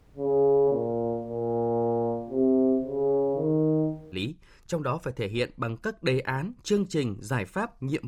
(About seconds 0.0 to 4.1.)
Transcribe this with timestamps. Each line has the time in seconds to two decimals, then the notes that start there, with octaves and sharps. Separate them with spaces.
0.17 C#3
0.70 A#2
1.23 A#2
2.30 C3
2.84 C#3
3.36 D#3